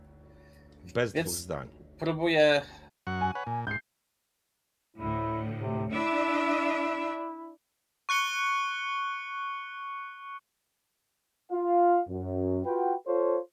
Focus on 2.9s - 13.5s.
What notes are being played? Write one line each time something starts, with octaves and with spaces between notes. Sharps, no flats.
F#2 F#5 C#6
G#5
B4 C#5 F#5
A#2
G#2 G6 C7
D2 A2 E4
C3
D4 E4 E5
C#6 F#6 C#7 G7
F4 F5
F#2
F4 F#4 B4 G5
F4 A4 C5 C#5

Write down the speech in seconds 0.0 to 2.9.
Bez Więc- dwóch zdań. Próbuję,